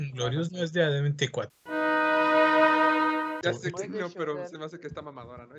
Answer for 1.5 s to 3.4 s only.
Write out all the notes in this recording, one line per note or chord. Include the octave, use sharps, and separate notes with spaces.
D#4 B4 D#5